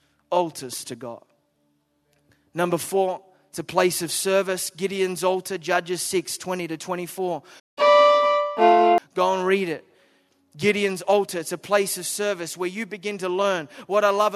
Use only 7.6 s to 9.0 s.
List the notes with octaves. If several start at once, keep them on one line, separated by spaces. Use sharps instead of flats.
D5 B5
A3 F4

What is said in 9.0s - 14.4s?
Go and read it. Gideon's altar, it's a place of service where you begin to learn what I love